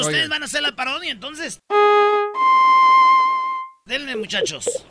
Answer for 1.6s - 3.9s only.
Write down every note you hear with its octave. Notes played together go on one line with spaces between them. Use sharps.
G#4
C6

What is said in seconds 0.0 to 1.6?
ustedes van a hacer la parodia, entonces